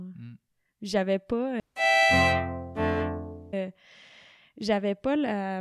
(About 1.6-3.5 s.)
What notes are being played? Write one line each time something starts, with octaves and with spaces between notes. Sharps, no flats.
E5 G5
F2 C3 F3 C4
F2 D3 A3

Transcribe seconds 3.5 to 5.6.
Euh, j'avais pas la.